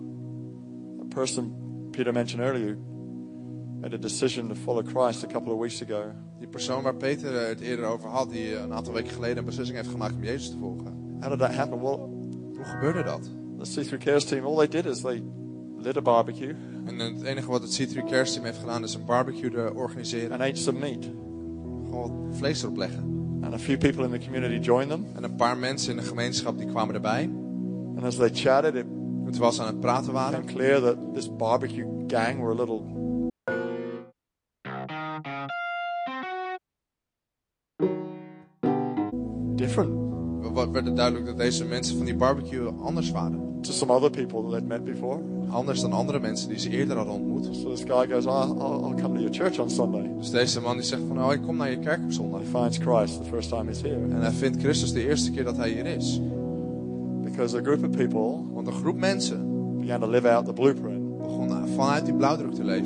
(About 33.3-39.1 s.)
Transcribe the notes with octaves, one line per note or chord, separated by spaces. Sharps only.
B2 F3 A#3 C5
C2
D#3
C#3
F5
C4
F#4
D#3 F#3
B2 D3 G4
G#2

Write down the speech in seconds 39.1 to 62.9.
different wa- werd het duidelijk dat deze mensen van die barbecue anders waren. to some other people that they'd met before. Anders dan andere mensen die ze eerder hadden ontmoet. So this guy goes, "Oh, I'll, I'll come to your church on Sunday. Dus deze man die zegt van, oh ik kom naar je kerk op zondag. He finds Christ the first time he's here. En hij vindt Christus de eerste keer dat hij hier is. Because a group of people Want een groep mensen began to live out the blueprint begon vanuit die blauwdruk te leven.